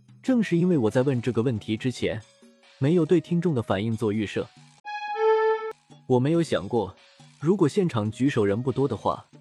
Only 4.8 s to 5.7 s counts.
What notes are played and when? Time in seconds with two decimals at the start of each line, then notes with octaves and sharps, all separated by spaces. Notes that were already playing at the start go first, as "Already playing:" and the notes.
4.86 G#5
5.15 A4